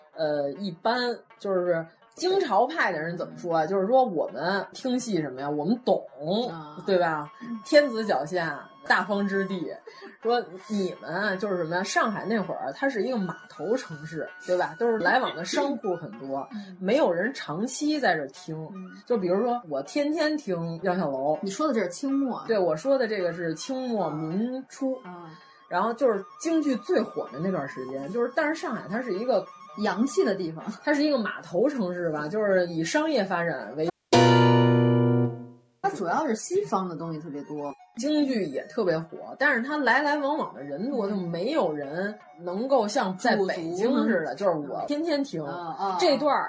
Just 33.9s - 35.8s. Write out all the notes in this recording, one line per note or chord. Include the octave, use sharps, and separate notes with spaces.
B2 F4 A#4 B4 D5